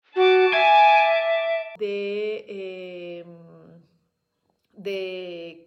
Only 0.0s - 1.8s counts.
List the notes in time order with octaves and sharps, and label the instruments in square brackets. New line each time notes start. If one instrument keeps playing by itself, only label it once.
[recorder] F#4 [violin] A5 D6
[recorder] E5 [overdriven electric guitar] G#5